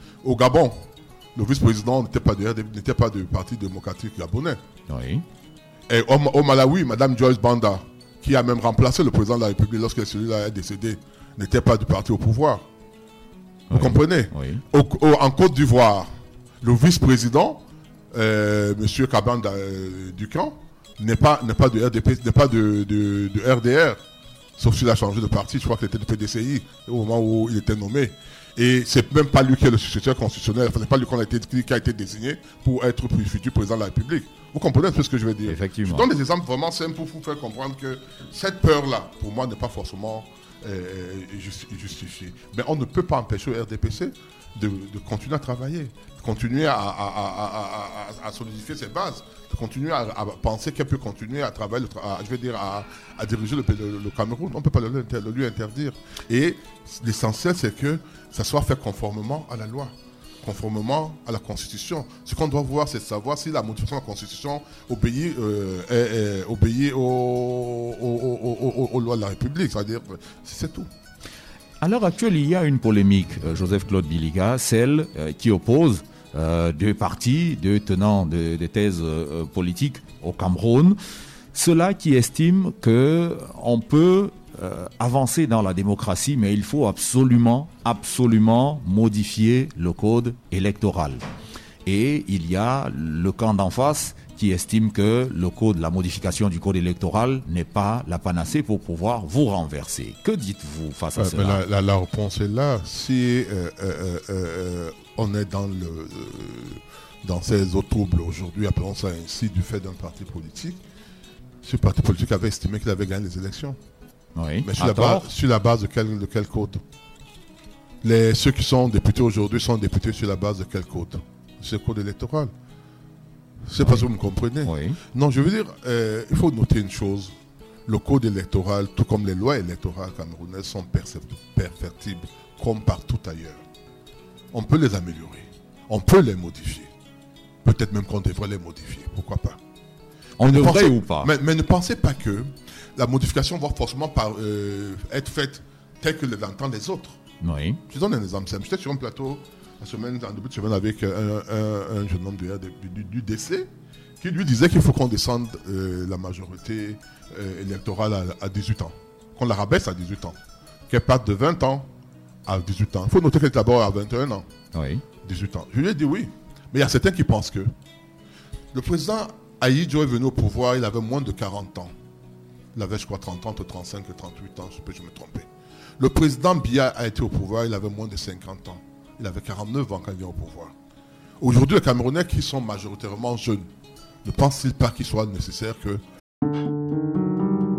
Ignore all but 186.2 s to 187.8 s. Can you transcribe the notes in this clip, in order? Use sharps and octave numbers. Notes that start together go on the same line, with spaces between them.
D3
D3
D#3
F#3
G3